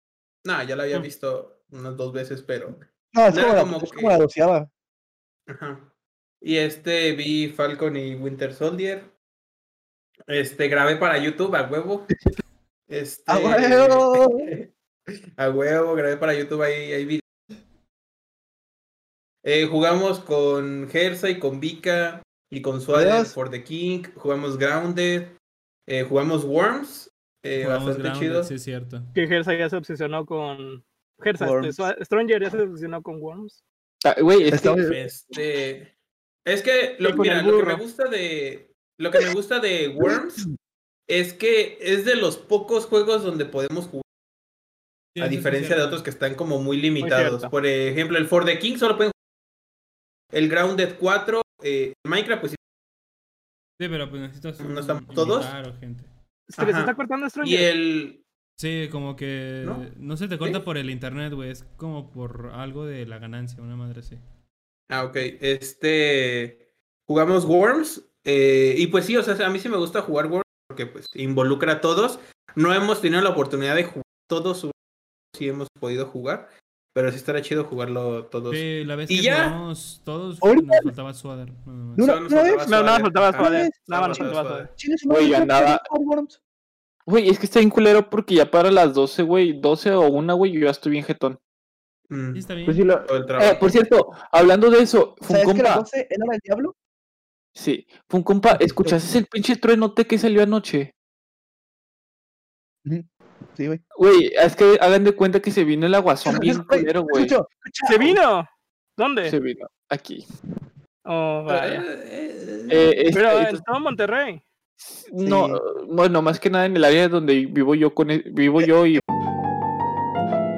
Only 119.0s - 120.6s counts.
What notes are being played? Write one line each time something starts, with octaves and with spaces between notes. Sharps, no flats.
G2 D3 F#3 A#3 A5
G5
G5
G#5
A5
A#5
A#5
A2 F3 G#3 F5
E5